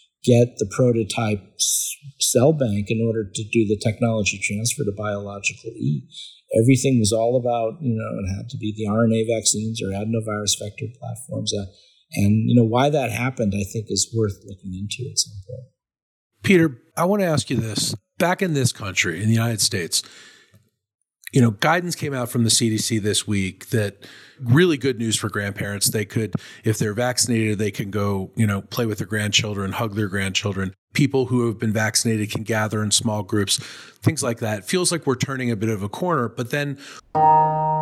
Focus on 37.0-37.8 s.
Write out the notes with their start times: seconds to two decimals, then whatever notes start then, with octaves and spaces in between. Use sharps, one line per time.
37.15 D#3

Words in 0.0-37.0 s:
get the prototype cell bank in order to do the technology transfer to Biological E everything was all about, you know, it had to be the RNA vaccines or adenovirus vector platforms. Uh, and, you know, why that happened, I think, is worth looking into at some point. Peter, I want to ask you this. Back in this country, in the United States, you know, guidance came out from the CDC this week that really good news for grandparents. They could, if they're vaccinated, they can go, you know, play with their grandchildren, hug their grandchildren. People who have been vaccinated can gather in small groups, things like that. It feels like we're turning a bit of a corner, but then